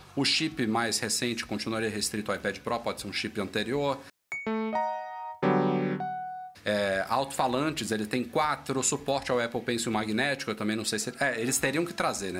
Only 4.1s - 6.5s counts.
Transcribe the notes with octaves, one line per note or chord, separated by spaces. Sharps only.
C#7
A3
D#5 F#5 A#5
D3 F#3 G3 B3 G4
F#5